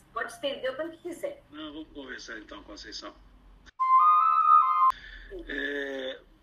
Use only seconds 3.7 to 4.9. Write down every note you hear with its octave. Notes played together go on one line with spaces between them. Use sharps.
C6
D#6
E6
D#6
C6